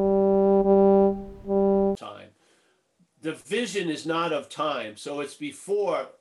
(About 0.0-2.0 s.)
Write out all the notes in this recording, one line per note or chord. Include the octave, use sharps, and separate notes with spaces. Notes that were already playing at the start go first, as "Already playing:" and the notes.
Already playing: G3
G3
G3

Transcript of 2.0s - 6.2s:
time. The vision is not of time, so it's before